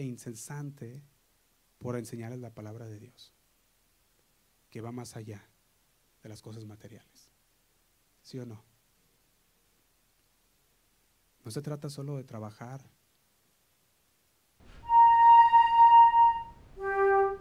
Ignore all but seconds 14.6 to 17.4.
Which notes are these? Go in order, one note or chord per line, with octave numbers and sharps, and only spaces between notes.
A#5
G4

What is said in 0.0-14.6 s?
e incesante por enseñarles la palabra de Dios? Que va más allá de las cosas materiales. ¿Sí o no? No se trata solo de trabajar.